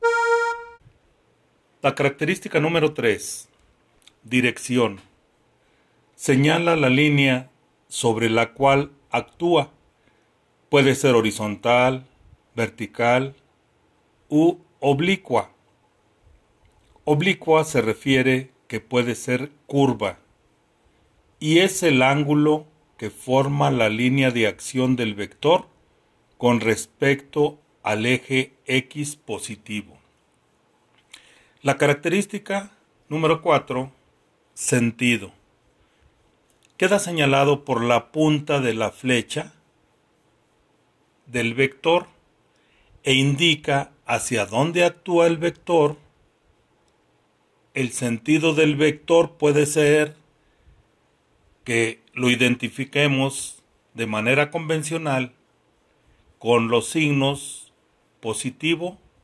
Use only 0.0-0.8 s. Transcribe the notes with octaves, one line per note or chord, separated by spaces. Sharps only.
A#4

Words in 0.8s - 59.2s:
La característica número 3. Dirección. Señala la línea sobre la cual actúa. Puede ser horizontal, vertical u oblicua. Oblicua se refiere que puede ser curva y es el ángulo que forma la línea de acción del vector con respecto al eje X positivo. La característica número 4, sentido. Queda señalado por la punta de la flecha del vector e indica hacia dónde actúa el vector. El sentido del vector puede ser que lo identifiquemos de manera convencional con los signos positivo